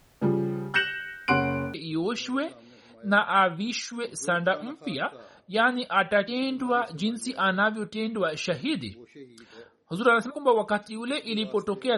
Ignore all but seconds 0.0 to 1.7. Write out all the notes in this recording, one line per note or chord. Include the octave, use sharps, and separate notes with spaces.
C#3 F3 G3
F#6 G6 A#6 C#7 E7 F#7
F#1 C#4 F#5 C6 F#6 D7